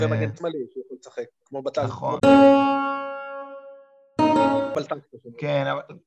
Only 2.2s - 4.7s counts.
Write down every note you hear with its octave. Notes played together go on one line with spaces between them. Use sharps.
C#4
D#4
C#4